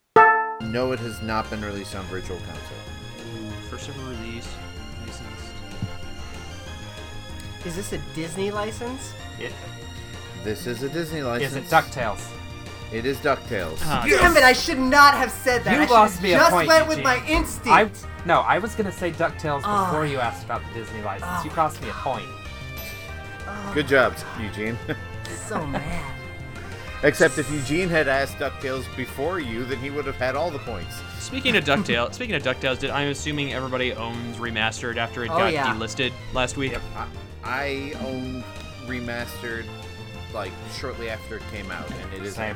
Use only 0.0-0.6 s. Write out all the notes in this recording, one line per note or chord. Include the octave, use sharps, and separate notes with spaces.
A4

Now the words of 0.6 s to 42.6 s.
No, it has not been released on virtual console. Ooh, first ever release. Licensed. Is this a Disney license? It, This is a Disney license. is it Ducktales? It is DuckTales. Ah, Damn it! I should not have said that. You I lost me a just point, went with Eugene. my instinct. I no, I was gonna say Ducktales Ah. before you asked about the Disney license. You cost me a point. Good job, Eugene. so mad. Except if Eugene had asked DuckTales before you, then he would have had all the points. Speaking of Ducktales, speaking of Ducktales, did I'm assuming everybody owns remastered after it Oh, got yeah. delisted last week? Yep. I, I owned Remastered like shortly after it came out, and it is Same.